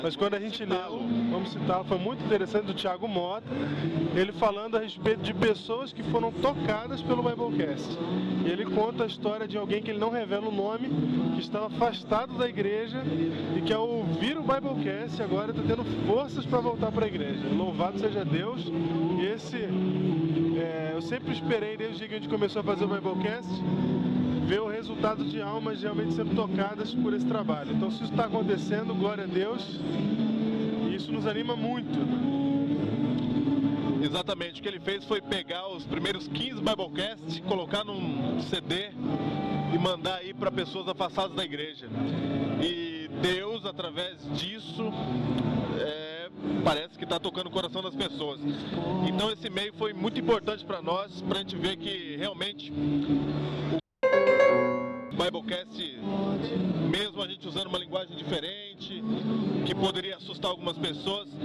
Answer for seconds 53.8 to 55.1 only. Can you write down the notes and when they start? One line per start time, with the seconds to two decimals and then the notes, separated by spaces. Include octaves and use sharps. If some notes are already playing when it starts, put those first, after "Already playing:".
54.03 C5
54.13 G3 C#5
54.27 C4 C5
54.40 C#5
54.49 B2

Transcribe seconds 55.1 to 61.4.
Biblecast, mesmo a gente usando uma linguagem diferente, que poderia assustar algumas pessoas,